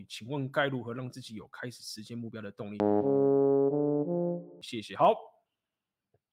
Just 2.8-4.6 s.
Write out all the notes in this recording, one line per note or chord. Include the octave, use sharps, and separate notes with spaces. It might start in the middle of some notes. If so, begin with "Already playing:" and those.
Already playing: G#2
C#3
D3
F3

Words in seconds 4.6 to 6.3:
谢谢。好，